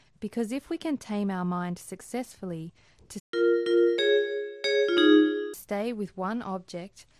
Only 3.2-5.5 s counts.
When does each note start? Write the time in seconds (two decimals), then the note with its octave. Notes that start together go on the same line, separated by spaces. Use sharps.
3.33 F4 A#4
3.66 F4 A#4
3.98 G#4 C#5
4.64 G#4 C#5
4.89 F4
4.97 D#4 G#4